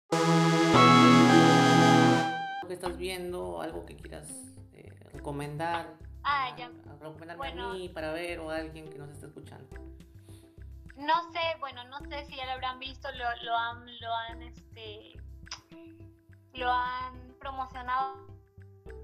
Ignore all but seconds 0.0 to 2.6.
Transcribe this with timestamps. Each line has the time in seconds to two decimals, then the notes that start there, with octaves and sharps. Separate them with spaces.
0.12 E3 G#4
0.74 B2 B3 C#4 C#6 E6
1.28 G5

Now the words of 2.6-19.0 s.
o qué estás viendo, algo que quieras eh, recomendar. Ah, a- ya. a recomendarme Bueno. a mí para ver o a alguien que nos está escuchando. no sé, bueno, no sé si ya lo habrán visto, lo, lo han, lo han, este, lo han promocionado